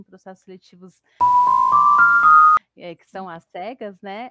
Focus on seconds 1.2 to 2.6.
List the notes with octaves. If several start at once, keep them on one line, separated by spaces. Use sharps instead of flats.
B5
C6
D6
F6
D#6